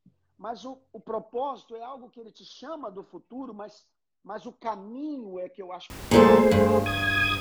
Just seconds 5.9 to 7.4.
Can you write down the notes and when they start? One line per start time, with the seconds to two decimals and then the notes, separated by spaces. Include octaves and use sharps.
6.11 A#2 G3 A3 G#4 A4 C5
6.51 G2
6.86 D#6 G#6